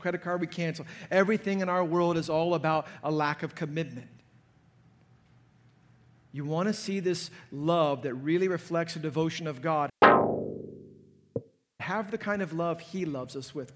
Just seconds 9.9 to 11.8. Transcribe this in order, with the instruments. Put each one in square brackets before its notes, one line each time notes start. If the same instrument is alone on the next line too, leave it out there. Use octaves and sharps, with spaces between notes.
[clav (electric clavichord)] G1 D2 A#2 G#3 C4